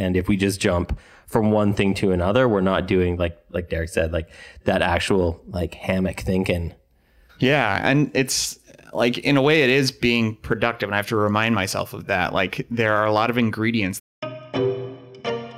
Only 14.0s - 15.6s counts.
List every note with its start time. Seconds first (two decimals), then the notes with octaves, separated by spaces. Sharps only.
14.23 D#4
14.54 A1 F2 C3 G4 B4
15.25 A#3 A#4 D5 F5 A#5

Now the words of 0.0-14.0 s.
and if we just jump from one thing to another, we're not doing like, like Derrick said, like that actual like hammock thinking. Yeah, and it's like in a way it is being productive and I have to remind myself of that. Like there are a lot of ingredients